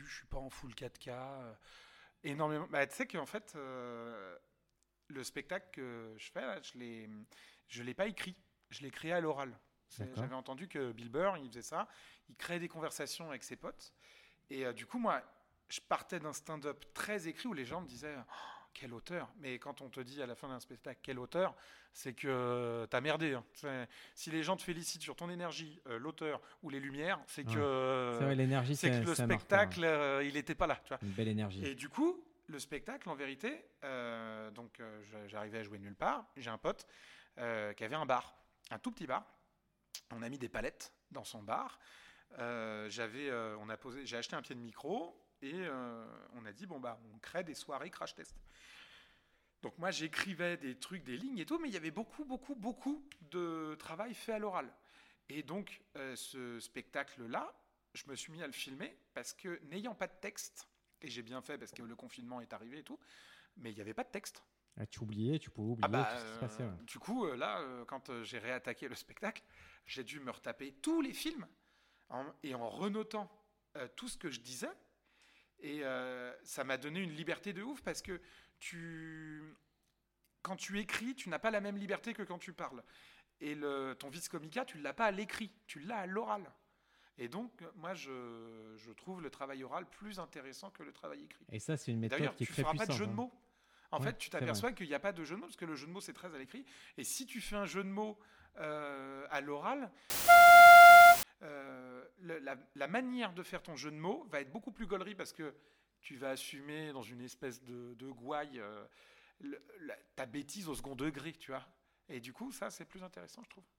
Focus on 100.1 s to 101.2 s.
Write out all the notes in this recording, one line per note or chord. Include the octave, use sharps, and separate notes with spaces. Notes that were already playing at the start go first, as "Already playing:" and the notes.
F5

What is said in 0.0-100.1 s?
Je suis pas en full 4K. euh, énormément. Bah, tu sais qu'en fait, euh, le spectacle que je fais, là, je je l'ai pas écrit. Je l'ai créé à l'oral. J'avais entendu que Bill Burr, il faisait ça. Il créait des conversations avec ses potes. Et euh, du coup, moi, je partais d'un stand-up très écrit où les gens me disaient Oh, quel auteur Mais quand on te dit à la fin d'un spectacle quel auteur, c'est que t'as merdé. hein. Si les gens te félicitent sur ton énergie, euh, l'auteur ou les lumières, c'est Ouais. que vrai, l'énergie, c'est que le spectacle, euh, il n'était pas là. Tu vois. Une belle énergie. Et du coup, le spectacle, en vérité, euh, donc euh, j'arrivais à jouer nulle part. J'ai un pote euh, qui avait un bar, un tout petit bar. On a mis des palettes dans son bar. Euh, j'avais, euh, on a posé, j'ai acheté un pied de micro et euh, on a dit bon bah on crée des soirées crash test. Donc moi j'écrivais des trucs, des lignes et tout, mais il y avait beaucoup, beaucoup, beaucoup de travail fait à l'oral. Et donc euh, ce spectacle-là, je me suis mis à le filmer parce que n'ayant pas de texte, et j'ai bien fait parce que le confinement est arrivé et tout, mais il n'y avait pas de texte. Ah, tu oubliais, tu pouvais oublier Ah bah, tout ce qui se passait. ouais. Du coup, euh, là, quand j'ai réattaqué le spectacle, j'ai dû me retaper tous les films en- et en renotant euh, tout ce que je disais. Et euh, ça m'a donné une liberté de ouf parce que tu, quand tu écris, tu n'as pas la même liberté que quand tu parles. Et le, ton vis comica, tu ne l'as pas à l'écrit, tu l'as à l'oral. Et donc, moi, je, je trouve le travail oral plus intéressant que le travail écrit. Et ça, c'est une méthode D'ailleurs, qui est tu très feras puissante. pas de jeu de hein. mots. En Ouais, fait, tu t'aperçois qu'il n'y a pas de jeu de mots parce que le jeu de mots c'est très à l'écrit. Et si tu fais un jeu de mots euh, à l'oral,